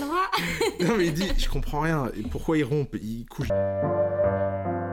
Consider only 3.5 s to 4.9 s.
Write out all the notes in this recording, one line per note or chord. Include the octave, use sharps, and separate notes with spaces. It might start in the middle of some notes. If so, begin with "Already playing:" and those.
Already playing: G2 D5
D3 F3
G2
F3 C4